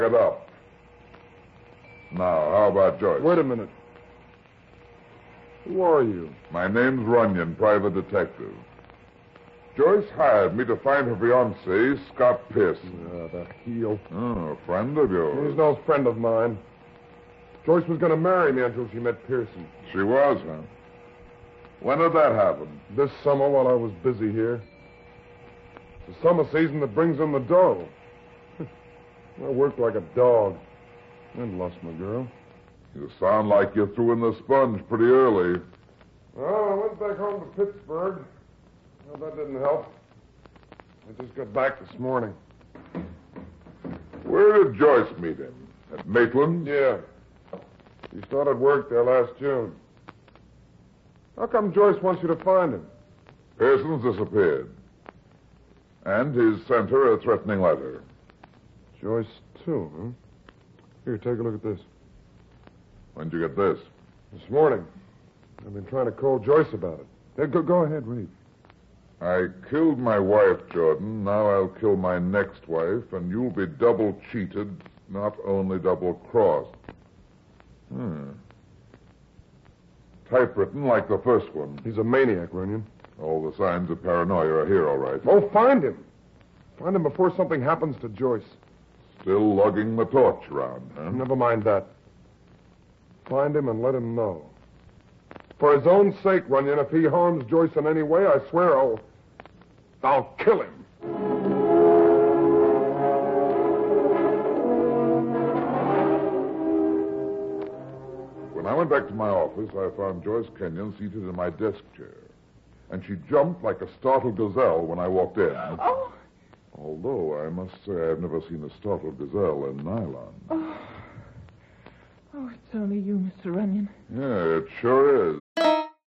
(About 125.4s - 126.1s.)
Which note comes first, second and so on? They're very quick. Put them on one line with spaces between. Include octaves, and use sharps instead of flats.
E4 E5 D#4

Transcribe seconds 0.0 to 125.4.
it up. Now, how about Joyce? Wait a minute. Who are you? My name's Runyon, private detective. Joyce hired me to find her fiancé, Scott Pearson. Ah, the heel. Oh, a friend of yours. He's no friend of mine. Joyce was going to marry me until she met Pearson. She was, huh? When did that happen? This summer while I was busy here. It's the summer season that brings in the dough. I worked like a dog and lost my girl. You sound like you threw in the sponge pretty early. Well, I went back home to Pittsburgh. Well, that didn't help. I just got back this morning. Where did Joyce meet him? At Maitland? Yeah. He started work there last June. How come Joyce wants you to find him? Pearson's disappeared. And he's sent her a threatening letter. Joyce, too, huh? Here, take a look at this. When'd you get this? This morning. I've been trying to call Joyce about it. Go, go ahead, read. I killed my wife, Jordan. Now I'll kill my next wife, and you'll be double cheated, not only double crossed. Hmm. Typewritten like the first one. He's a maniac, Runyon. All the signs of paranoia are here, all right. Oh, find him. Find him before something happens to Joyce. Still lugging the torch around, huh? Never mind that. Find him and let him know. For his own sake, Runyon, if he harms Joyce in any way, I swear I'll. I'll kill him. When I went back to my office, I found Joyce Kenyon seated in my desk chair. And she jumped like a startled gazelle when I walked in. Oh, Although I must say I've never seen a startled gazelle in nylon. oh. Oh, it's only you, Mr. Runyon. Yeah, it sure